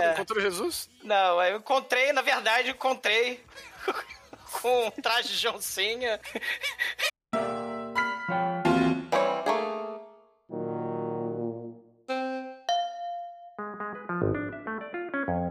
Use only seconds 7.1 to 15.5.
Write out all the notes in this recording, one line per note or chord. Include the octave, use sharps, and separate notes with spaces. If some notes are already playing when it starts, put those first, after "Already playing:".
A#3 G4 D5 E5
B5 F6 B6
F3 C#5 G5
D#2 E3 F#3 C4 F4
E3 G3 C4 D4 C#5
A3 A#3 G#4
A#2 D#3 F#3
C4
F5
G#3
G#3
B4
F3
G#1
D4
E5
A3
D5
F4
C#4
F2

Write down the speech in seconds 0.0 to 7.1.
é. Encontrou Jesus? não, eu encontrei, na verdade, encontrei com um traje de oncinha